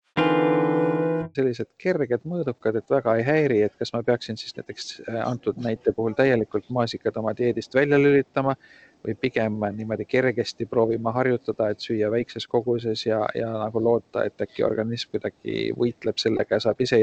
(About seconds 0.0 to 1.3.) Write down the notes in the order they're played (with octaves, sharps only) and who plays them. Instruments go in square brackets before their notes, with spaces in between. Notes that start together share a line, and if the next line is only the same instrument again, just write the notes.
[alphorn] D3 [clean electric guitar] E3 C4 F4 [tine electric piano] D#4 A#4 G#5 [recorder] B4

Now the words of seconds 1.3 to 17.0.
sellised kerged, mõõdukad, et väga ei häiri, et kas ma peaksin siis näiteks äh, antud näite puhul täielikult maasikad oma dieedist välja lülitama või pigem niimoodi kergesti proovima harjutada, et süüa väikses koguses ja, ja nagu loota, et äkki organism kuidagi võitleb sellega ja saab ise